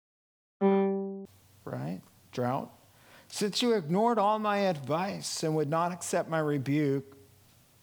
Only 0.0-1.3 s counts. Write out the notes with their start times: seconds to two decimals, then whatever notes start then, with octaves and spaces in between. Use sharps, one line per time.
0.62 G3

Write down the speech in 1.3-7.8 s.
right? Drought. Since you ignored all my advice and would not accept my rebuke,